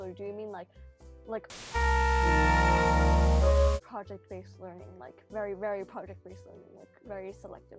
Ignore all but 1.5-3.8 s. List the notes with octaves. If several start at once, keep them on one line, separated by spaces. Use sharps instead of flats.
C2 A#4 A5
A#2 D#3 F3
C#2
G#3 C#5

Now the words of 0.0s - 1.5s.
or do you mean like, like